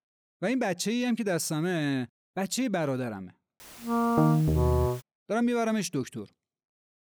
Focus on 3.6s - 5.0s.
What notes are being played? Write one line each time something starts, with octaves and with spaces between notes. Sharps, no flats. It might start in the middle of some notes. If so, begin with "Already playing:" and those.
A#3
D#3
D#2 B2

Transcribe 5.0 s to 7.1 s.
دارم میبرمش دکتر.